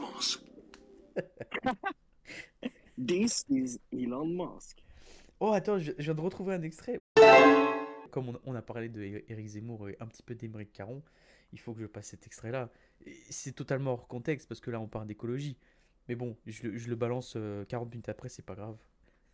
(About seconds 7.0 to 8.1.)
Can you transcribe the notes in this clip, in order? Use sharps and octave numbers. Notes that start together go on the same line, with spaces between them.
A4
E5
G4
C5
C#4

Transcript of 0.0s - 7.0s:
Musk. This is Elon Musk. Oh, attends, je, je viens de retrouver un extrait.